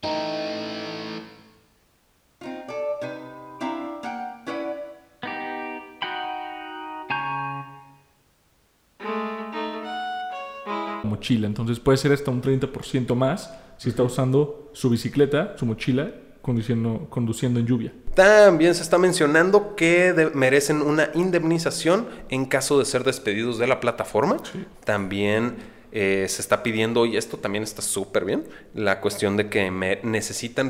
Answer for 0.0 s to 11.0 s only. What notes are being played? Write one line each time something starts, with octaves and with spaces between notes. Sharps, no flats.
E3 A3 D#4 D#5 G5
C4 D#4 F4
A4 D5
C3 D#4 B4
C4 D4 E4 E5 F5 A#5
A#3 F#5 G5
C#4 E4 B4 D5 E5 F#5
B3 D#4 G4
D#4 F#4 F#5 G5 B5
C#3 G#5 A#5 C#6 G6
G#3 A3
A3 D#4
F#5
C#5
G#3 E4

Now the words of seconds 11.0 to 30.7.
mochila. Entonces puede ser hasta un 30% más si está usando su bicicleta, su mochila, conduciendo, conduciendo en lluvia. También se está mencionando que merecen una indemnización en caso de ser despedidos de la plataforma. También eh, se está pidiendo, y esto también está súper bien, la cuestión de que necesitan